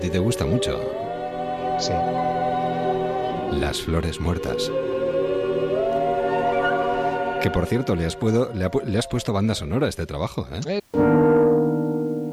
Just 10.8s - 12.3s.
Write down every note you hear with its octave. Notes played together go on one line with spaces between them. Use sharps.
D#3 A#3 B3 D4 A#4